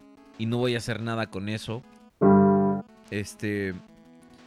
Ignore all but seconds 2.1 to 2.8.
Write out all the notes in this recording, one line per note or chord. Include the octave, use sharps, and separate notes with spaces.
G2 D3 G3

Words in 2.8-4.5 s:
Este...